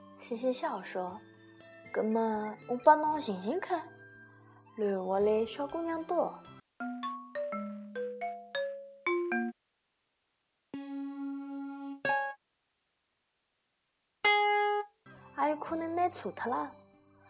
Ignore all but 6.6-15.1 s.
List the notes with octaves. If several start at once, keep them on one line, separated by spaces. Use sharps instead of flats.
B3
C#6
D5
G#3
B4
F5
C#5
F4
A#3
C#4
C#5 G#5
G#4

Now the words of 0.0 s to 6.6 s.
嘻嘻笑说：“那么我帮侬寻寻看，乱窝里小姑娘多，